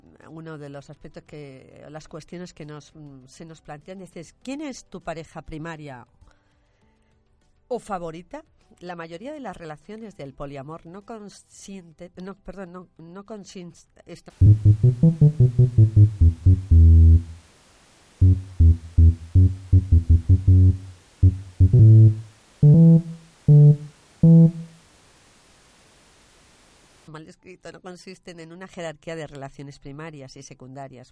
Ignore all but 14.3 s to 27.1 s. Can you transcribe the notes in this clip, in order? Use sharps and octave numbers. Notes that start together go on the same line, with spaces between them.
F#2
G#2
G#2
B2
E3
D3
B2
B2
A2
G#2
E2
F#2
E2
F#2
E2
E2
F#2
F#2
E2
E2
F#2
F#2
F#2
F#2
B2
A2
D3
E3
D3
E3